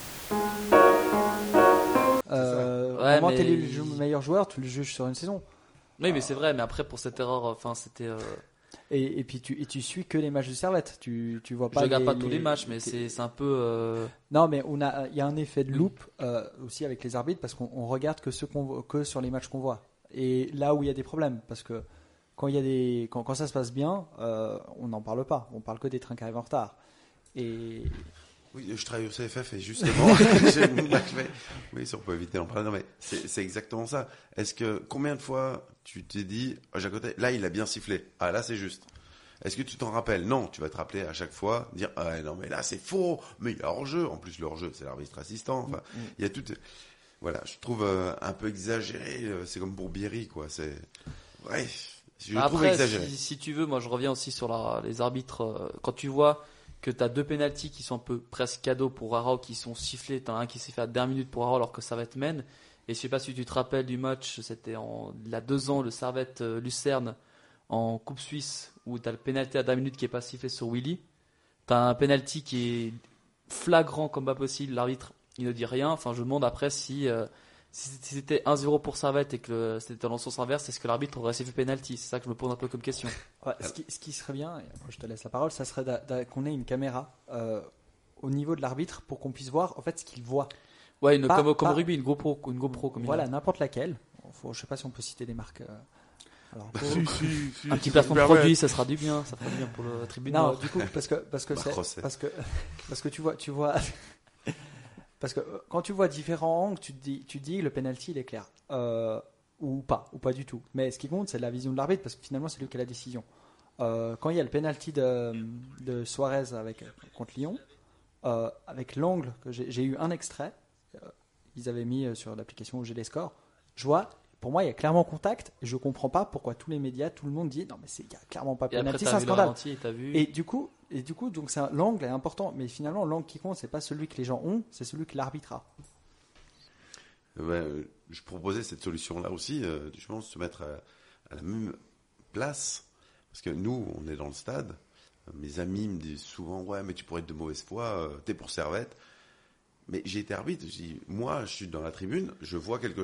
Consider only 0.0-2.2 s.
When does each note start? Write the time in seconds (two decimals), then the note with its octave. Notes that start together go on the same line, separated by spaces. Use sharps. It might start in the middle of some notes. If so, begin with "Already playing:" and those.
0.31 G#3
0.72 D#4 F#4 A#4 C#5
1.12 G#3
1.54 D#4 F#4 A#4 C#5
1.95 C4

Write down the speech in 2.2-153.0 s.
Euh, Ouais, moment où t'es mais- le meilleur joueur, tu le juges sur une saison. Oui, mais c'est vrai. Mais après, pour cette erreur, enfin, c'était. euh, Et, et puis tu, et tu suis que les matchs de Servette. Tu, tu vois je pas. regarde pas les- tous les les- matchs, mais c'est c'est un peu. euh, Non, mais on a, il y a un effet de loupe euh, aussi avec les arbitres parce qu'on on regarde que ceux qu'on que sur les matchs qu'on voit. Et là où il y a des problèmes, parce que quand il y a des, quand, quand ça se passe bien, euh, on n'en parle pas. On parle que des trains qui arrivent en retard. Et Oui, je travaille au CFF et justement. Oui, si on peut éviter d'en parler. Non, mais c'est c'est exactement ça. Est-ce que combien de fois tu t'es dit, oh, Jacotet, là il a bien sifflé. Ah là c'est juste. Est-ce que tu t'en rappelles? Non, tu vas te rappeler à chaque fois, dire ah non mais là c'est faux, mais il y a hors-jeu. En plus le hors-jeu c'est l'arbitre assistant. Enfin, il y a tout. Voilà, je trouve euh, un peu exagéré. euh, C'est comme pour Bierry quoi. C'est bref, je le trouve Après, exagéré. si, si tu veux, moi je reviens aussi sur la, les arbitres. euh, quand tu vois que t'as deux pénalties qui sont un peu presque cadeaux pour Arao qui sont sifflés, t'as un qui s'est fait à dernière minute pour Arao alors que Servette mène. Et je sais pas si tu te rappelles du match, c'était en il y a deux ans, le Servette Lucerne en Coupe Suisse où t'as le pénalty à dernière minute qui est pas sifflé sur Willy. T'as un pénalty qui est flagrant comme pas possible. L'arbitre il ne dit rien. Enfin, je demande après si euh, si c'était 1-0 pour Servette et que c'était dans le sens inverse, est-ce que l'arbitre aurait sifflé penalty? C'est ça que je me pose un peu comme question. Ouais, ce, qui, ce qui serait bien, et après je te laisse la parole, ça serait d'a- d'a- qu'on ait une caméra euh, au niveau de l'arbitre pour qu'on puisse voir en fait ce qu'il voit. Ouais, une, Pas- comme, comme pas- rugby, une GoPro, une GoPro comme il voilà, n'importe laquelle. Faut, je sais pas si on peut citer des marques. euh, alors, Si, si, si, Un petit placement me de produit, ça sera du bien, ça fera du bien pour le tribune. non, du coup, parce que parce que parce que parce que tu vois tu vois parce que euh, quand tu vois différents angles, tu te dis le penalty il est clair euh, ou pas ou pas du tout. Mais ce qui compte c'est la vision de l'arbitre parce que finalement c'est lui qui a la décision. Euh, quand il y a le penalty de, Suarez avec contre Lyon, avec l'angle que j'ai eu un extrait, ils avaient mis sur l'application où j'ai les scores. Je vois, pour moi il y a clairement contact. Et je comprends pas pourquoi tous les médias, tout le monde dit non mais c'est il y a clairement pas penalty, c'est un scandale. ralenti et vu. Et du coup, et du coup, donc l'angle est important, mais finalement l'angle qui compte, c'est pas celui que les gens ont, c'est celui que l'arbitre a. Euh, ben, euh, je proposais cette solution-là aussi, euh, je pense, se mettre à, à la même place. Parce que nous, on est dans le stade. Mes amis me disent souvent, ouais, mais tu pourrais être de mauvaise foi, euh, t'es pour Servette. Mais j'ai été arbitre, je dis, moi, je suis dans la tribune, je vois quelque